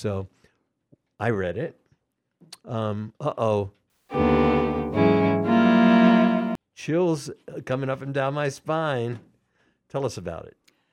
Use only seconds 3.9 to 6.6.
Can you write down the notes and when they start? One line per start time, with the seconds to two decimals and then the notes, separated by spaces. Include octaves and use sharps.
4.11 D#2 D3 B3 G4
4.92 G#2 E3 F#3 G#3 C#4 E4
5.46 F#3 G3 A#3 E4 F4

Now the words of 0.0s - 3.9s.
So I read it. Um, uh oh,